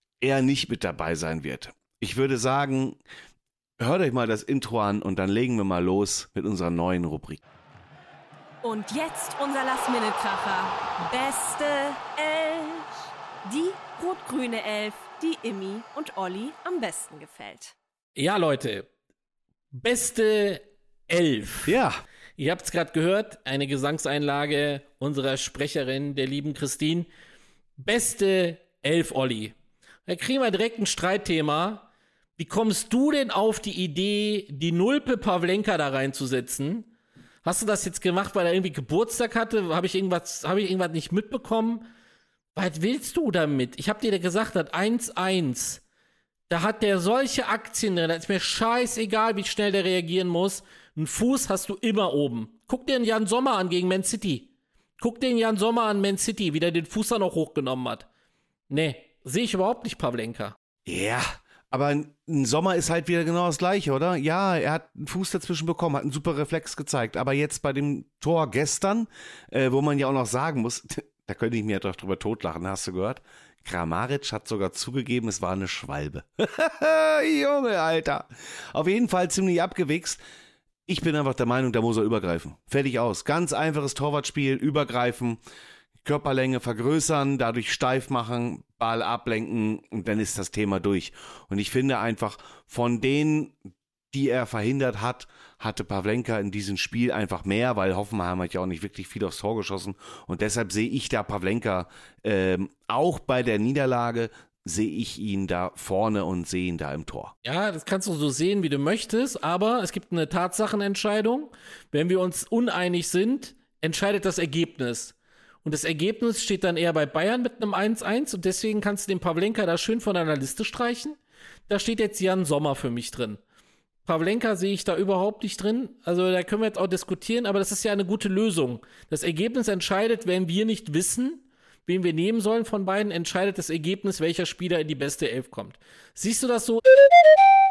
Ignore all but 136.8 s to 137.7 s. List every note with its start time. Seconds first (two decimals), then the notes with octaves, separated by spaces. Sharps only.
136.85 C5
136.96 C#5
137.11 F5
137.24 D#5
137.37 G5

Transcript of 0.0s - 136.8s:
er nicht mit dabei sein wird. Ich würde sagen, hört euch mal das Intro an und dann legen wir mal los mit unserer neuen Rubrik. Und jetzt unser Last-Minute-Kracher. Beste Elf. Die rot-grüne Elf, die Immi und Olli am besten gefällt. Ja, Leute. Beste Elf. Ja. Ihr habt es gerade gehört, eine Gesangseinlage unserer Sprecherin, der lieben Christine. Beste Elf, Olli. Da kriegen wir direkt ein Streitthema. Wie kommst du denn auf die Idee, die Nulpe Pavlenka da reinzusetzen? Hast du das jetzt gemacht, weil er irgendwie Geburtstag hatte? Habe ich irgendwas, habe ich irgendwas nicht mitbekommen? Was willst du damit? Ich habe dir gesagt, das 1-1. Da hat der solche Aktien drin. Da ist mir scheißegal, wie schnell der reagieren muss. Einen Fuß hast du immer oben. Guck dir den Jan Sommer an gegen Man City. Guck den Jan Sommer an Man City, wie der den Fuß da noch hochgenommen hat. Nee, sehe ich überhaupt nicht Pavlenka. Ja, aber ein Sommer ist halt wieder genau das gleiche, oder? Ja, er hat einen Fuß dazwischen bekommen, hat einen super Reflex gezeigt. Aber jetzt bei dem Tor gestern, äh, wo man ja auch noch sagen muss, da könnte ich mir doch drüber totlachen, hast du gehört? Kramaric hat sogar zugegeben, es war eine Schwalbe. Junge, Alter. Auf jeden Fall ziemlich abgewichst. Ich bin einfach der Meinung, da muss er übergreifen. Fertig aus. Ganz einfaches Torwartspiel, übergreifen, Körperlänge vergrößern, dadurch steif machen, Ball ablenken und dann ist das Thema durch. Und ich finde einfach, von denen, die er verhindert hat, hatte Pavlenka in diesem Spiel einfach mehr, weil Hoffenheim hat ja auch nicht wirklich viel aufs Tor geschossen. Und deshalb sehe ich da Pavlenka ähm, auch bei der Niederlage sehe ich ihn da vorne und sehe ihn da im Tor. Ja, das kannst du so sehen, wie du möchtest, aber es gibt eine Tatsachenentscheidung. Wenn wir uns uneinig sind, entscheidet das Ergebnis. Und das Ergebnis steht dann eher bei Bayern mit einem 1-1 und deswegen kannst du den Pavlenka da schön von deiner Liste streichen. Da steht jetzt Jan Sommer für mich drin. Pavlenka sehe ich da überhaupt nicht drin. Also da können wir jetzt auch diskutieren, aber das ist ja eine gute Lösung. Das Ergebnis entscheidet, wenn wir nicht wissen, wen wir nehmen sollen von beiden, entscheidet das Ergebnis, welcher Spieler in die beste Elf kommt. Siehst du das so?